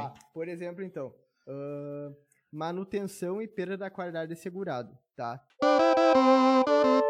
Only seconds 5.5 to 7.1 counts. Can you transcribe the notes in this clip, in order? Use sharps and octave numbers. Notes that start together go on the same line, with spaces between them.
D4 C5 G5 B5
E4
E4
C4
D4 A4 D5 A5 C6
C4